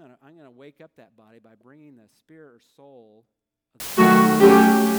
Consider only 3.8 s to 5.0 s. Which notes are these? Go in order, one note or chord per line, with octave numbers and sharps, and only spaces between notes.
D#3 F#3 A3 F#4
F#3 A3 C#4 G4